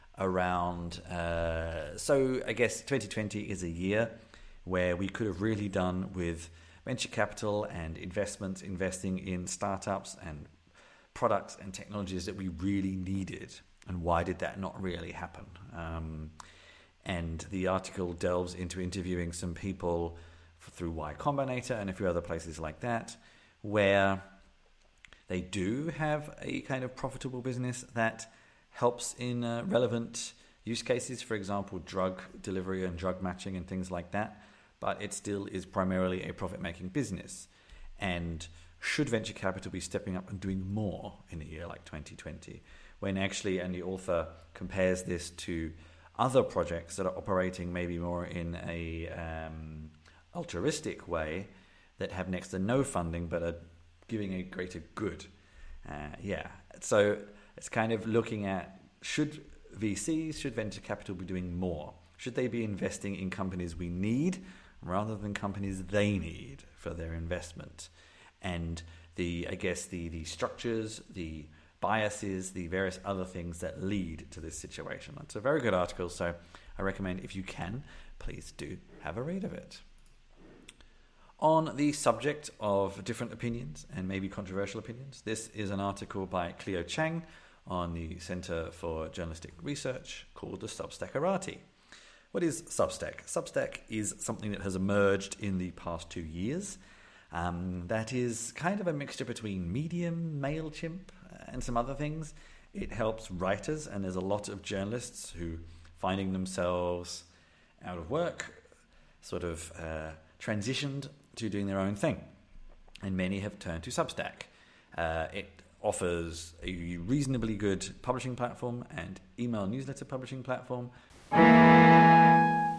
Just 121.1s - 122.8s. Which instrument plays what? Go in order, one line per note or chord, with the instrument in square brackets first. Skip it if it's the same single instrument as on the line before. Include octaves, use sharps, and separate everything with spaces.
[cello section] E3 G#3 A#3 [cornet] G#5